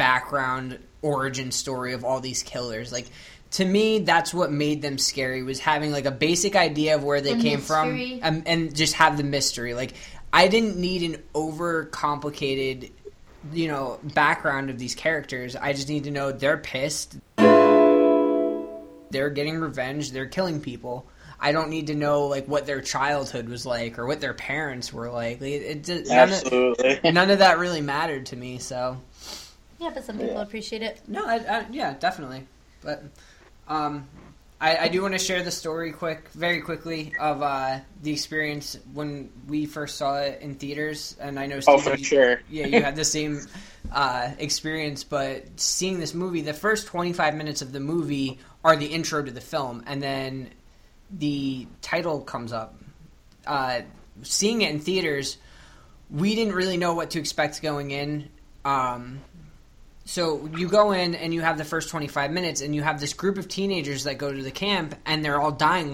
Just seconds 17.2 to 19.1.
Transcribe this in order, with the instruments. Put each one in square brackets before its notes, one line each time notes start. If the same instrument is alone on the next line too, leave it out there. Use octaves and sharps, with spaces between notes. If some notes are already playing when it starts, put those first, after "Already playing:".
[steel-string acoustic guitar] A3 D4 E4 F4 G#4 B4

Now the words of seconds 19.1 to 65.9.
they're getting revenge they're killing people i don't need to know like what their childhood was like or what their parents were like, like it, it, none, of, Absolutely. none of that really mattered to me so Yeah, but some people appreciate it. no, I, I, yeah, definitely. But um, I, I do want to share the story quick, very quickly, of uh, the experience when we first saw it in theaters. And I know, Oh, Steve, for you- sure. yeah, you had the same uh, experience. But seeing this movie, the first twenty five minutes of the movie are the intro to the film, and then the title comes up. Uh, seeing it in theaters, we didn't really know what to expect going in. Um, so you go in and you have the first 25 minutes and you have this group of teenagers that go to the camp and they're all dying